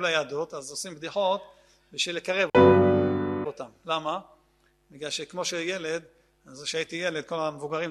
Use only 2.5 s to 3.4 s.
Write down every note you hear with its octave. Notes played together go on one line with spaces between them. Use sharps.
G2 D3 F#3 B3 B4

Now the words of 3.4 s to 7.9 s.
אותם. למה? בגלל שכמו שילד אז כשהייתי ילד, כל המבוגרים